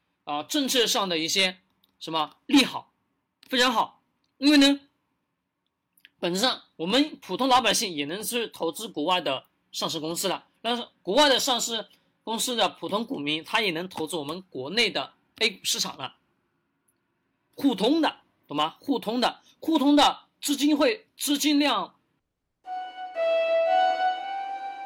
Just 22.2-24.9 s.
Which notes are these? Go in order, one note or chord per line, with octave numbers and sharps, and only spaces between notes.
F#5
E5
F#5
G5